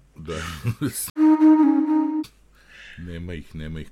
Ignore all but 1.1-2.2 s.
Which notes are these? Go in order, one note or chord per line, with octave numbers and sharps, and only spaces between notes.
D#4
D#4
D#4
C#4
D#4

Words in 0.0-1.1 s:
da.